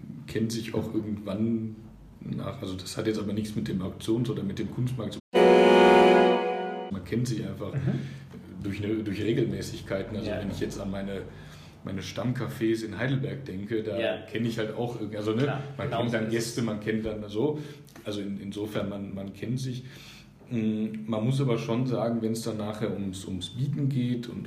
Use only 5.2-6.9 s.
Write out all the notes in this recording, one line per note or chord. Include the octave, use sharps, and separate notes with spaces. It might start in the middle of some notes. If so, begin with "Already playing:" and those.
F#3 G#3 A#3 B3 F4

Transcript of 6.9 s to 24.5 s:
man kennt sich einfach mhm. durch, eine, durch Regelmäßigkeiten. Also ja. wenn ich jetzt an meine meine Stammcafés in Heidelberg denke, da ja. kenne ich halt auch irgendwie, also ne, Klar, man kennt dann Gäste, man kennt dann so, also in, insofern man, man kennt sich. Mm, man muss aber schon sagen, wenn es dann nachher ums, ums Bieten geht und